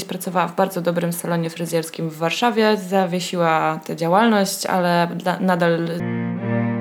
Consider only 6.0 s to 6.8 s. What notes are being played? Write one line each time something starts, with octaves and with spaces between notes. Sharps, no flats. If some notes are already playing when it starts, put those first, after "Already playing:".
Already playing: A#2 F3
A#2 G3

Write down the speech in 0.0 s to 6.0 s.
pracowała w bardzo dobrym salonie fryzjerskim w Warszawie, zawiesiła tę działalność, ale nadal